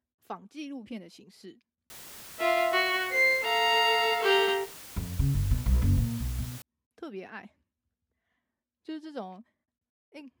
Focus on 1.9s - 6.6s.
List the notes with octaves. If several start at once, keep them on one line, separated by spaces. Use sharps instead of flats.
F4 E5
F#4
C5 C7
A4 F5 A#5
G4 A#5
F2
C#3
G1
B2
B1
F#1
A#2
B1
B2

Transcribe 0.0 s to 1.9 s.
仿纪录片的形式，